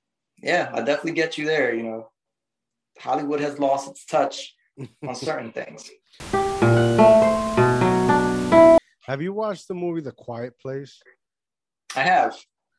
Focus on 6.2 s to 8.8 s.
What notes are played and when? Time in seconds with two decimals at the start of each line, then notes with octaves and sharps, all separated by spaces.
6.33 G4
6.62 A#2
6.76 F#5
6.98 A3
7.22 C5
7.57 B2
7.81 F#3
8.09 D4
8.52 E4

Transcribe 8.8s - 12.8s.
have you watched the movie The Quiet Place? I have.